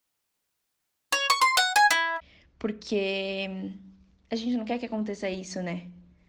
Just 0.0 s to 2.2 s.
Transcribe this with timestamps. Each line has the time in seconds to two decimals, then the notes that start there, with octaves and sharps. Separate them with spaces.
1.12 C#5
1.30 C#6
1.42 C6
1.57 F#5
1.76 G#5
1.91 E4